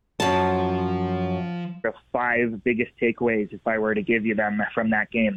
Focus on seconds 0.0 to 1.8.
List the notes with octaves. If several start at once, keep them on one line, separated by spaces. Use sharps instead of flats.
F#2 F3 A5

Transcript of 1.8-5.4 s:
of five biggest takeaways if I were to give you them from that game.